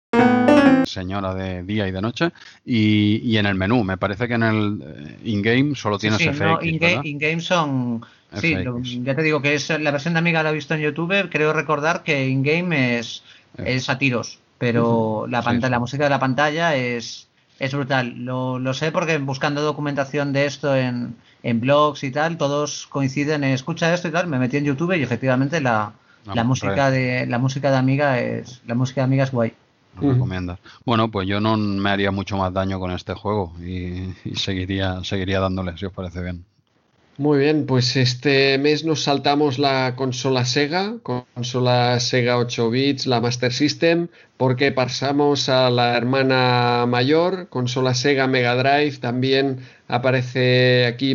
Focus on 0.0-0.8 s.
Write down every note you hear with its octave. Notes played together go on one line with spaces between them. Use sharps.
A#3
A2 B3
D4
C#4
E3 C4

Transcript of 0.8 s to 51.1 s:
señora de día y de noche, y, y en el menú. Me parece que en el eh, in-game solo tienes Sí, sí, no, FX, in-game, ¿verdad? in-game son. Sí, lo- ya te digo que es la versión de Amiga la he visto en YouTube. Creo recordar que in-game es, es a tiros, pero la, pantalla, sí. la música de la pantalla es, es brutal. Lo, lo sé porque buscando documentación de esto en, en blogs y tal, todos coinciden en escucha esto y tal. Me metí en YouTube y efectivamente la, No, la música de la música de Amiga es la música de Amiga es guay. Lo recomiendas. Bueno, pues yo no me haría mucho más daño con este juego y, y seguiría, seguiría dándole, si os parece bien. Muy bien, pues este mes nos saltamos la consola Sega, consola Sega 8 bits, la Master System, porque pasamos a la hermana mayor, consola Sega Mega Drive, también aparece aquí